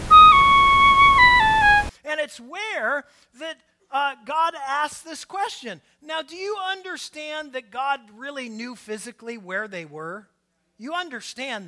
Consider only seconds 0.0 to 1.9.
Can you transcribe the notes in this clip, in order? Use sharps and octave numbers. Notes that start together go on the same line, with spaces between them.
D#6
C#6
B5
A5
G#5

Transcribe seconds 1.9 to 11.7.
and it's where that uh, God asked this question. Now, do you understand that God really knew physically where they were? You understand